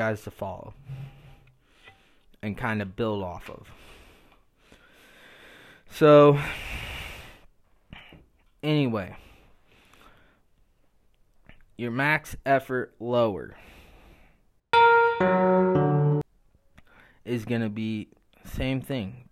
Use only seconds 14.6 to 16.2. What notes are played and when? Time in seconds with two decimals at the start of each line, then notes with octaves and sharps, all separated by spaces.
14.73 A#4
15.21 F#3
15.75 D3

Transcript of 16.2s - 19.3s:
is going to be same thing